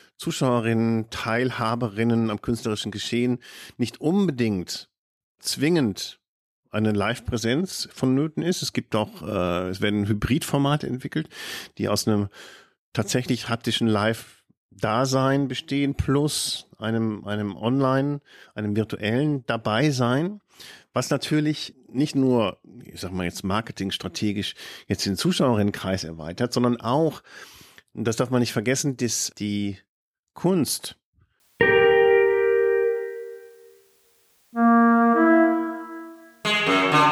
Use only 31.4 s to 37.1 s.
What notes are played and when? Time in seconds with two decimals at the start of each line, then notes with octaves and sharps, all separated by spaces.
31.61 G4 A#4
34.55 A#3
35.15 E4
36.45 G#3
36.67 F#2
36.92 D3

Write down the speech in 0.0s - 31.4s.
Zuschauerinnen, Teilhaberinnen am künstlerischen Geschehen nicht unbedingt zwingend eine Live-Präsenz vonnöten ist. Es gibt auch, äh, es werden Hybridformate entwickelt, die aus einem tatsächlich haptischen Live-Dasein bestehen, plus einem, einem Online, einem virtuellen Dabeisein, was natürlich nicht nur, ich sag mal jetzt marketingstrategisch jetzt den Zuschauerinnenkreis erweitert, sondern auch, das darf man nicht vergessen, dass die Kunst